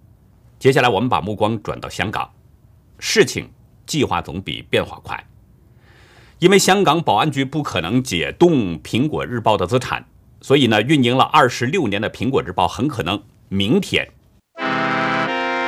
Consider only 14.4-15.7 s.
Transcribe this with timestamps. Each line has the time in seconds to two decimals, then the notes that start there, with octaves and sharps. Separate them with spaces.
14.57 C3 E3 G#3 C4 E4
15.25 C4 F4 A#4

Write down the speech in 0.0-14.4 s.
接下来，我们把目光转到香港，事情计划总比变化快。因为香港保安局不可能解冻《苹果日报》的资产，所以呢，运营了二十六年的《苹果日报》很可能明天，